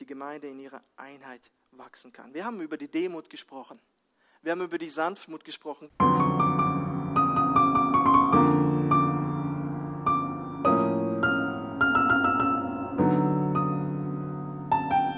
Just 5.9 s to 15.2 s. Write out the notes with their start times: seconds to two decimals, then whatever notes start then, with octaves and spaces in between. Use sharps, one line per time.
6.00 F2 D3 F#3 B3 C6
6.20 C#6
6.39 D6
6.59 D6
7.16 D#6
7.36 D#6
7.56 D6
7.75 D6
7.94 C#6
8.06 C6
8.14 C#6
8.32 F2 D3 F3 A#3 D6
8.91 D6
10.06 D6
10.65 A2 F3 A#3 C#4 D#6
11.23 F6
11.81 F6
11.95 E6
12.10 F6
12.24 E6
12.40 E6
12.98 D3 F#3 B3 D#4
13.55 D#6
14.72 A5
14.91 G5